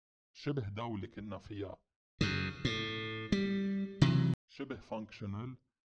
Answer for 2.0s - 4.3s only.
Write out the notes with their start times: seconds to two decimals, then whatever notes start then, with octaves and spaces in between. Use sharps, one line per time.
2.21 F#2 C#3
2.65 A2
3.32 G3
4.01 C3 E3 F#3